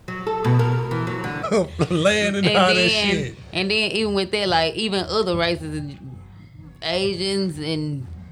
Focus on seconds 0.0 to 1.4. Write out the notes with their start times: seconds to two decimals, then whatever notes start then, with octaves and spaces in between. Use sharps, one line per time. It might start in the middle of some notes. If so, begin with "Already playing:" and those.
0.08 F#3
0.27 A4
0.44 B2
0.59 A#4
0.91 E3
1.07 F#3
1.24 D3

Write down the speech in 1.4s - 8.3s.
land and, and all that then shit. and then even with that, like even other races, Asians and